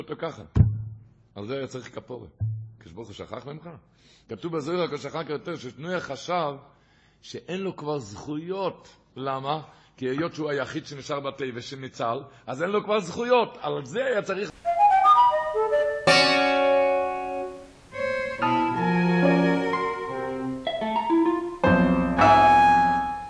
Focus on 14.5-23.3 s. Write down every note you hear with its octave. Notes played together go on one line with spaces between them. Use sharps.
F5
G#5
G5
D#6
B5
D#5
A4
D5
C#4 F#4 D5
C5 C#5
B2 E4 A5 D#6 F6
F3 F#4 A#4 G#5
C#4 D5
C6
C3 C4
E5
A3
A#5
E4
F4
B1 F2 C5
G#2 E5 G#5